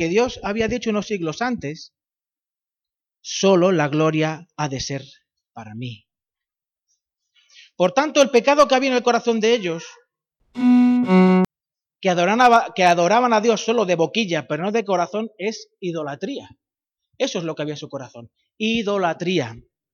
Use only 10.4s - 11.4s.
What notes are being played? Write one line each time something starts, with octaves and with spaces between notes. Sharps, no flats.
B3
F#3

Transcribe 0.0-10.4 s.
que Dios había dicho unos siglos antes, solo la gloria ha de ser para mí. Por tanto, el pecado que había en el corazón de ellos,